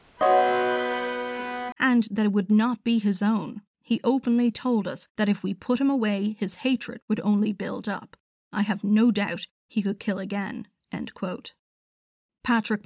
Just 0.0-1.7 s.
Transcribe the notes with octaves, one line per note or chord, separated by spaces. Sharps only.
B3 F#4 B4 C#5 D#5 F#5 C6 G6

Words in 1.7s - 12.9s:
and that it would not be his own. He openly told us that if we put him away, his hatred would only build up. I have no doubt he could kill again. Patrick